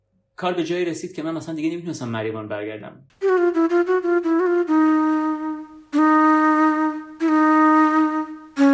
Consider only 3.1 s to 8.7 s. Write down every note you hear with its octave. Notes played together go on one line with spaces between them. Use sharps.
G4
F#4
F4
E4
F4
F#4
F4
E4
F#4
F4
D#4
D4
D#4
E4
D#4
C#4